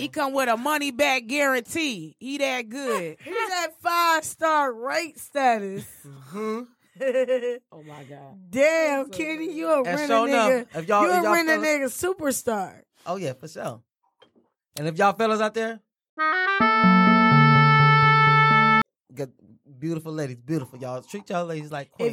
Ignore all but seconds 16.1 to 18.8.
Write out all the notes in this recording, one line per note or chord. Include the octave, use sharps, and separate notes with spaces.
D#4
F#4
G4
A#3 A4
F#3
A#3
D3
D3
D3
D3
D3
A3